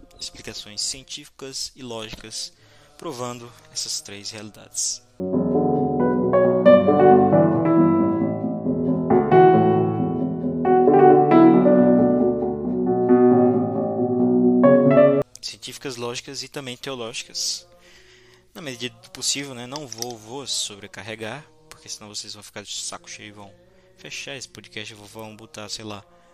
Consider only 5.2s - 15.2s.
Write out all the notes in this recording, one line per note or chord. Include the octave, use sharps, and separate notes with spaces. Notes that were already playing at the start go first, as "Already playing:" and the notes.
Already playing: F#2
E1
D3
E1
B1 B4
B2
C#5
B1
G1 D5
D3
F#4
G1
E3 D4
E3
E4
G1
A1
A1
A1
E1
E1
D2
E3 F#4
A2
E3
E1
E1
E1
E2 F#4
D3
G4
F#4
D3
B1 E4
B1
D4
B2
D2
D2
D2
B1
B2
B2
A1
A1
A1
B2
B1
B2
C#3 C#5
C#3
E5
D5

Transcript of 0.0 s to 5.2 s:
Explicações científicas e lógicas provando essas três realidades: